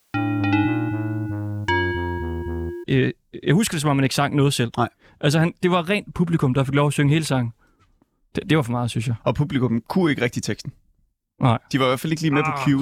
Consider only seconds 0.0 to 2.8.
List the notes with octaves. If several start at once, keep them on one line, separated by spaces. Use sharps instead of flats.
A2 D4
G#2 D4
D#4
A#2
A2
G#2
F#2 F4
F2
E2
E2